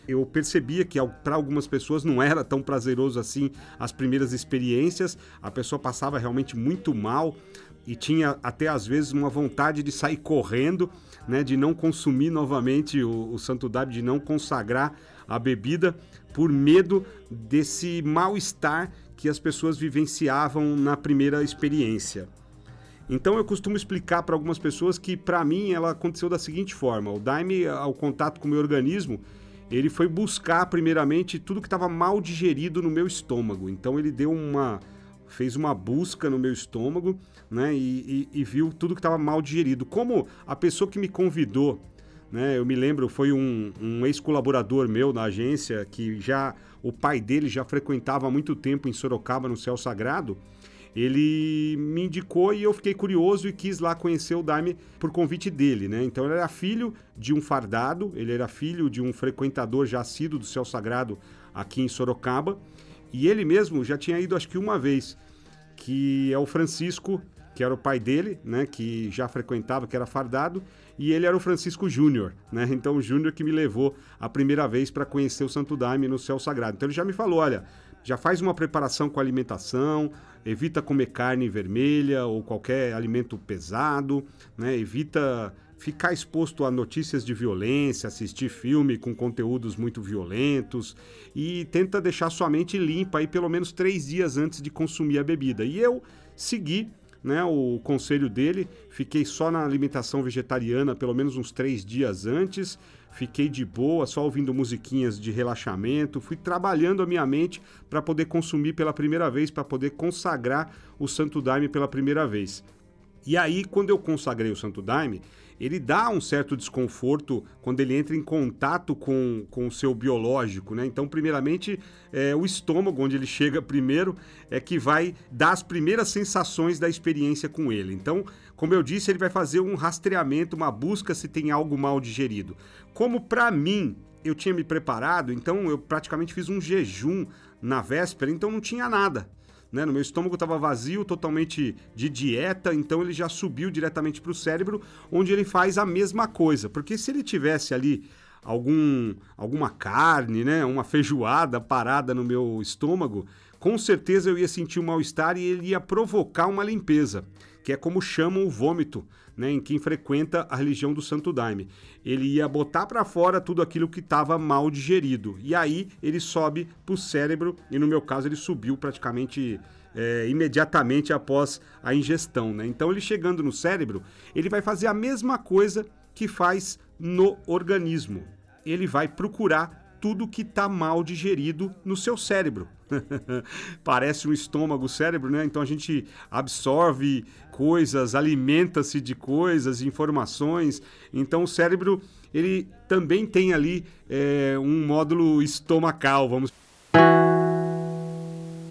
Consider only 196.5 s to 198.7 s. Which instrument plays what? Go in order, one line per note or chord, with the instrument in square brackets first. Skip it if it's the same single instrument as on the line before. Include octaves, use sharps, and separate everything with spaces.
[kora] E3 F#4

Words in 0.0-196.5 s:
Eu percebia que para algumas pessoas não era tão prazeroso assim as primeiras experiências, a pessoa passava realmente muito mal e tinha até às vezes uma vontade de sair correndo né, de não consumir novamente o, o Santo Daime, de não consagrar a bebida, por medo desse mal-estar que as pessoas vivenciavam na primeira experiência. Então eu costumo explicar para algumas pessoas que para mim ela aconteceu da seguinte forma: o daime, ao contato com o meu organismo, ele foi buscar primeiramente tudo que estava mal digerido no meu estômago. Então ele deu uma fez uma busca no meu estômago, né, e, e, e viu tudo que estava mal digerido. Como a pessoa que me convidou, né, eu me lembro, foi um, um ex-colaborador meu na agência que já o pai dele já frequentava há muito tempo em Sorocaba no Céu Sagrado. Ele me indicou e eu fiquei curioso e quis lá conhecer o Daime por convite dele, né? Então ele era filho de um fardado, ele era filho de um frequentador já assíduo do Céu Sagrado aqui em Sorocaba e ele mesmo já tinha ido, acho que uma vez, que é o Francisco, que era o pai dele, né, que já frequentava, que era fardado, e ele era o Francisco Júnior, né? Então o Júnior que me levou a primeira vez para conhecer o Santo Daime no céu sagrado. Então ele já me falou, olha, já faz uma preparação com alimentação, evita comer carne vermelha ou qualquer alimento pesado, né? Evita ficar exposto a notícias de violência, assistir filme com conteúdos muito violentos e tenta deixar sua mente limpa aí pelo menos três dias antes de consumir a bebida. E eu segui né, o conselho dele, fiquei só na alimentação vegetariana pelo menos uns três dias antes, fiquei de boa, só ouvindo musiquinhas de relaxamento, fui trabalhando a minha mente para poder consumir pela primeira vez, para poder consagrar o Santo Daime pela primeira vez. E aí, quando eu consagrei o Santo Daime, ele dá um certo desconforto quando ele entra em contato com, com o seu biológico, né? Então, primeiramente, é, o estômago, onde ele chega primeiro, é que vai dar as primeiras sensações da experiência com ele. Então, como eu disse, ele vai fazer um rastreamento, uma busca se tem algo mal digerido. Como para mim, eu tinha me preparado, então eu praticamente fiz um jejum na véspera, então não tinha nada. Né? No meu estômago estava vazio, totalmente de dieta, então ele já subiu diretamente para o cérebro, onde ele faz a mesma coisa. Porque se ele tivesse ali algum, alguma carne, né, uma feijoada parada no meu estômago, com certeza eu ia sentir um mal-estar e ele ia provocar uma limpeza, que é como chamam o vômito, né, em quem frequenta a religião do Santo Daime. Ele ia botar para fora tudo aquilo que estava mal digerido. E aí ele sobe para o cérebro, e no meu caso ele subiu praticamente é, imediatamente após a ingestão. Né? Então ele chegando no cérebro, ele vai fazer a mesma coisa que faz no organismo. Ele vai procurar tudo que está mal digerido no seu cérebro. Parece um estômago, cérebro, né? Então a gente absorve coisas, alimenta-se de coisas, informações. Então o cérebro ele também tem ali é, um módulo estomacal, vamos